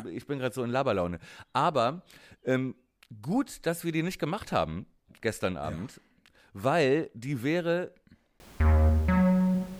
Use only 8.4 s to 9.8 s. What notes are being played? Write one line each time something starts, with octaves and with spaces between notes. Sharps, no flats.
D#2
F#3